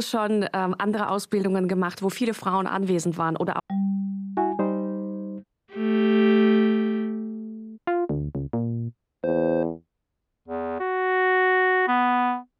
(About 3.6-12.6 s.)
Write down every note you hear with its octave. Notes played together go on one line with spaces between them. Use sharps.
G3
E4 F#4 G#5
G3 D#4 C5
A3 G4
F4
D2
C#2
A#2
E2 C5
E2
F#4
B3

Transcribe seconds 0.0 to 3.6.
du schon ähm, andere Ausbildungen gemacht, wo viele Frauen anwesend waren oder